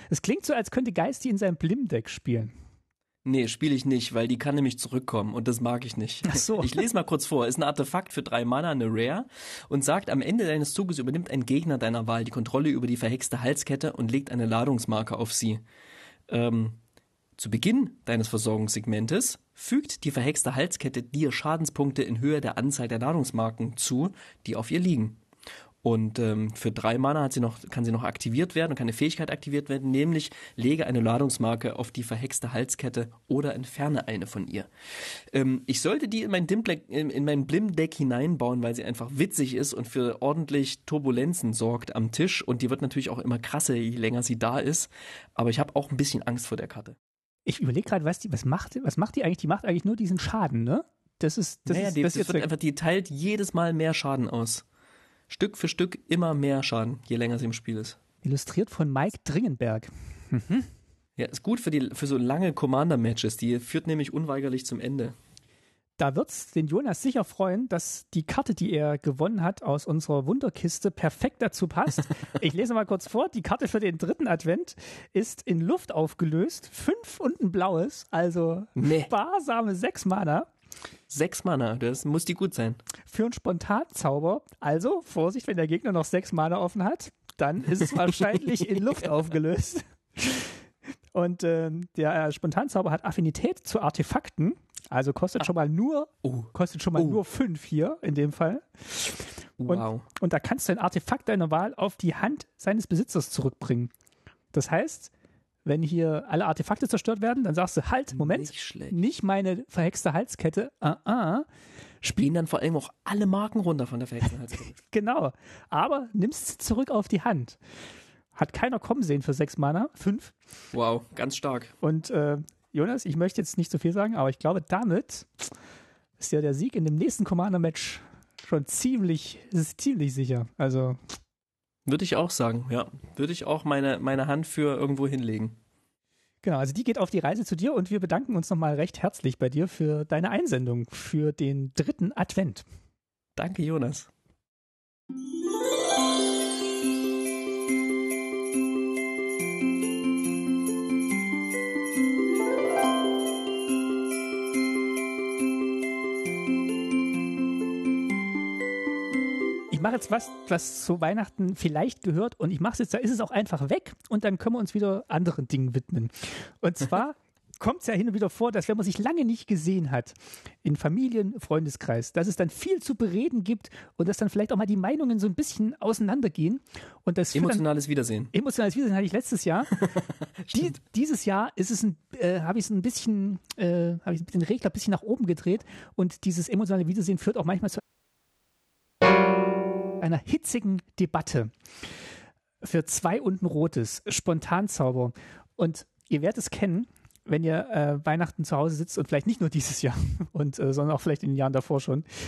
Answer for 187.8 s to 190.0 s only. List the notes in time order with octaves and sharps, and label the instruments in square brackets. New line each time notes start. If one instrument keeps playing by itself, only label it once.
[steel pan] F#3 A#4 C#5 [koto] G3 F4 F#4